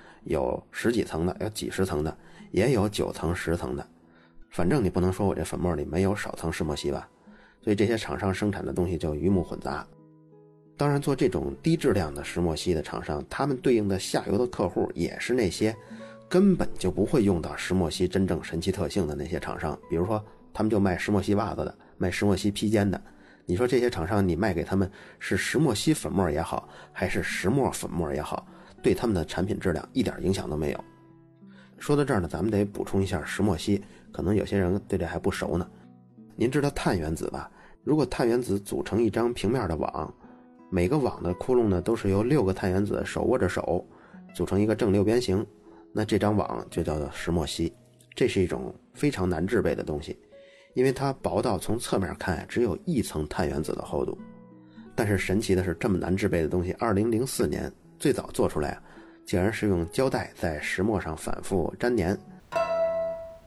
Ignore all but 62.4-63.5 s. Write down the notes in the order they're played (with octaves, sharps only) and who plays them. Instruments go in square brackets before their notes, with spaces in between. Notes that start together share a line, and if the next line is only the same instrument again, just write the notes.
[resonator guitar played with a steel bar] F2 E5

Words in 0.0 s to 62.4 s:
有十几层的，有几十层的，也有九层、十层的。反正你不能说我这粉末里没有少层石墨烯吧？所以这些厂商生产的东西就鱼目混杂。当然，做这种低质量的石墨烯的厂商，他们对应的下游的客户也是那些根本就不会用到石墨烯真正神奇特性的那些厂商。比如说，他们就卖石墨烯袜子的，卖石墨烯披肩的。你说这些厂商，你卖给他们是石墨烯粉末也好，还是石墨粉末也好，对他们的产品质量一点影响都没有。说到这儿呢，咱们得补充一下石墨烯，可能有些人对这还不熟呢。您知道碳原子吧？如果碳原子组成一张平面的网，每个网的窟窿呢都是由六个碳原子手握着手组成一个正六边形，那这张网就叫做石墨烯。这是一种非常难制备的东西，因为它薄到从侧面看只有一层碳原子的厚度。但是神奇的是，这么难制备的东西，二零零四年最早做出来。竟然是用胶带在石墨上反复粘粘，